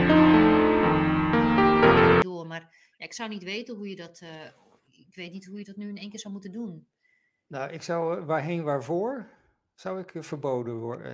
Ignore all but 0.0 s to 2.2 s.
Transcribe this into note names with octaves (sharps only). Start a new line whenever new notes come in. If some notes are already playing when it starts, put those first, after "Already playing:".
Already playing: F2 D3 F3
D#4
A3
F2 D#3
A#3
G4
G1 F2 C3 F3 A#4
A4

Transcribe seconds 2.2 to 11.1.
door. Maar ja, ik zou niet weten hoe je dat. eh, ik weet niet hoe je dat nu in één keer zou moeten doen. Nou, ik zou, eh, waarheen, waarvoor, zou ik eh, verboden worden.